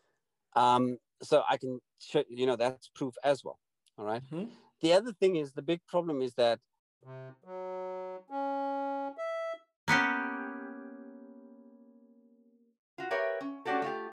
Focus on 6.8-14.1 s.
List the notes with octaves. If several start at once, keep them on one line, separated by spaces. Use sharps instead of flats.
C3
F#3
C#4
E5
A#3 B3 C#4 G4
F4 F#4
G4 A#4 B4 C#5 E5 G5
C#4
A3 C#4 D4 F#4 G4 A4
A3 F4 G4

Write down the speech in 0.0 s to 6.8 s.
Um, so I can show, you know, that's proof as well. All right? mm-hmm. The other thing is the big problem is that,